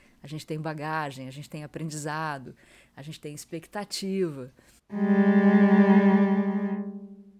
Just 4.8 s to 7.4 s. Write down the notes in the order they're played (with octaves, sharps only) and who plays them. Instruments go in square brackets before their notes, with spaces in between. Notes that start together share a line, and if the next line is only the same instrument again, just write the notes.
[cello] G3 G#3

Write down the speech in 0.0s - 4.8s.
A gente tem bagagem, a gente tem aprendizado, a gente tem expectativa.